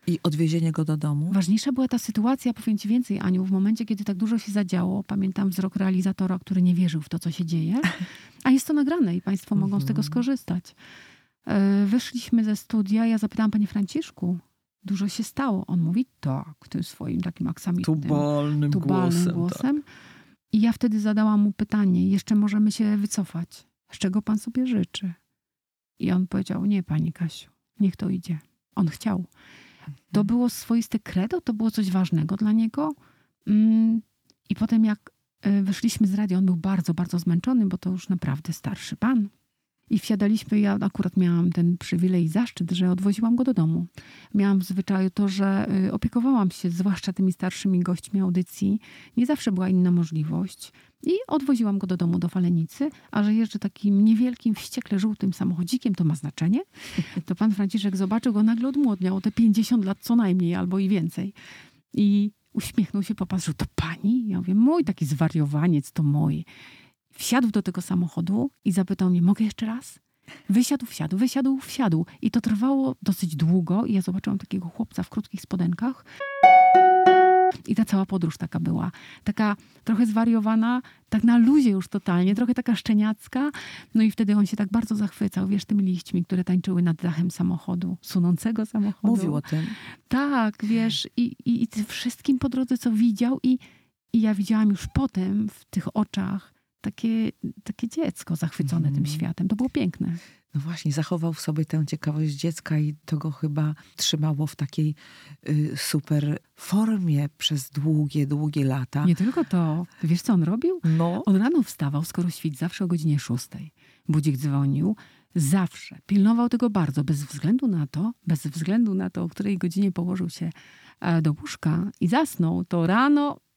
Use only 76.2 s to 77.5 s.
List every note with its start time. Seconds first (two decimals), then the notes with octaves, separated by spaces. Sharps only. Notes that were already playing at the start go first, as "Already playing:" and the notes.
Already playing: C#5
76.43 F#5
76.74 F#4
77.06 F#4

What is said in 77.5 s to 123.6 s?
I ta cała podróż taka była. Taka trochę zwariowana, tak na luzie już totalnie, trochę taka szczeniacka. No i wtedy on się tak bardzo zachwycał, wiesz, tymi liśćmi, które tańczyły nad dachem samochodu, sunącego samochodu. Mówił o tym. Tak, wiesz, i, i, i wszystkim po drodze, co widział. I, I ja widziałam już potem w tych oczach takie, takie dziecko zachwycone mm. tym światem. To było piękne. No właśnie, zachował w sobie tę ciekawość dziecka i to go chyba trzymało w takiej y, super formie przez długie, długie lata. Nie tylko to. Wiesz, co on robił? No. On rano wstawał, skoro świt, zawsze o godzinie szóstej. Budzik dzwonił. Zawsze. Pilnował tego bardzo, bez względu na to, bez względu na to, o której godzinie położył się e, do łóżka i zasnął, to rano